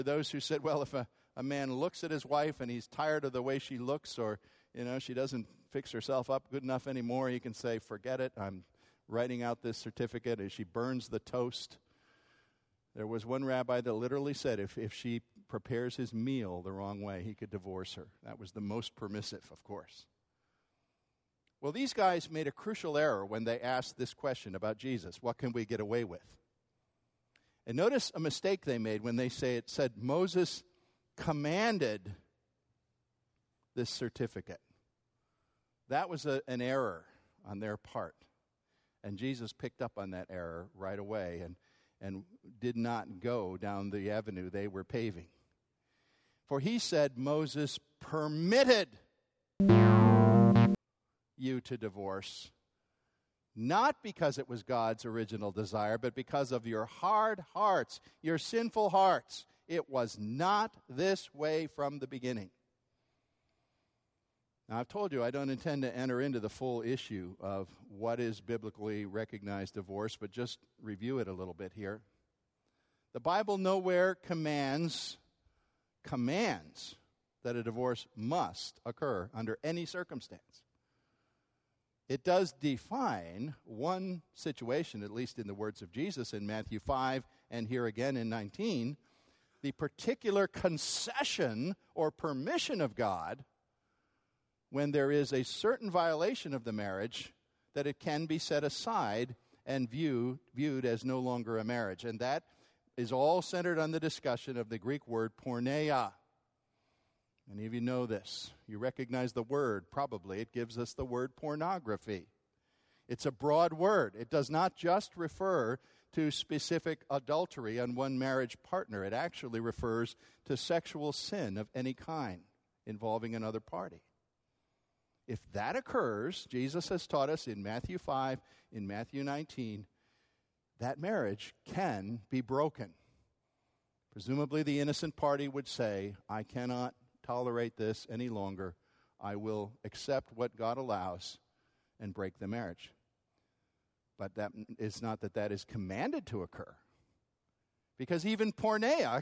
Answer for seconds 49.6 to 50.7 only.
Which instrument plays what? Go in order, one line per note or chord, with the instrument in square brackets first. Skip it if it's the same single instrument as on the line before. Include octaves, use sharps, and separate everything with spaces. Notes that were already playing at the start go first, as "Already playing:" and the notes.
Already playing: [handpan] G3
[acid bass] A2 [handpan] F4
[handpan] A#3
[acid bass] A#2 [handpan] G3
[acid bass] A#2